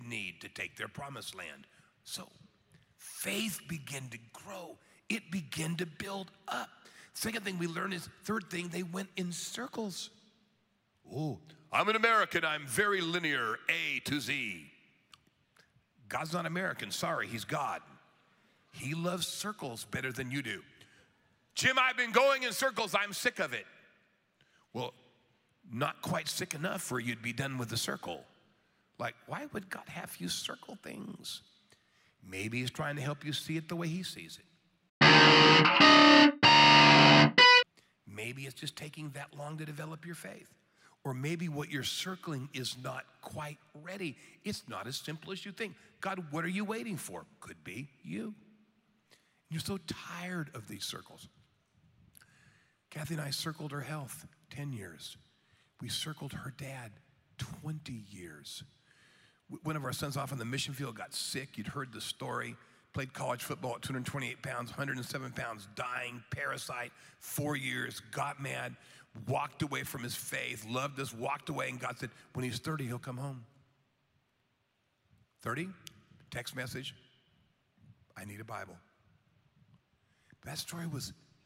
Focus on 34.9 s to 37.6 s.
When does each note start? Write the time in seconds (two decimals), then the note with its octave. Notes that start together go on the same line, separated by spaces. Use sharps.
35.02 D2 D#3
35.81 D4 D#5
36.44 D2 A#5
37.39 B4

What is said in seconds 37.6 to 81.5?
Maybe it's just taking that long to develop your faith. Or maybe what you're circling is not quite ready. It's not as simple as you think. God, what are you waiting for? Could be you. You're so tired of these circles. Kathy and I circled her health 10 years. We circled her dad 20 years. One of our sons off on the mission field got sick. You'd heard the story played college football at 228 pounds, 107 pounds, dying, parasite, four years, got mad, walked away from his faith, loved us, walked away, and God said, when he's 30, he'll come home. 30, text message, I need a Bible. That story was